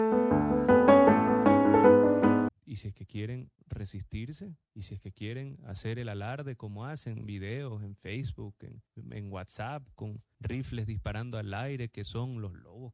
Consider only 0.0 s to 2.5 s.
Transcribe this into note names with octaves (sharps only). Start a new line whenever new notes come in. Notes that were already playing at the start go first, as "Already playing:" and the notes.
Already playing: A3 A4
B3
D2
B3
F1 B3 B4
B3 C#4 C#5
A1 A3 A4
B3
G#2 C#4 C#5
G#2
A4
G#2 B3 B4
D4
G#2 B3 B4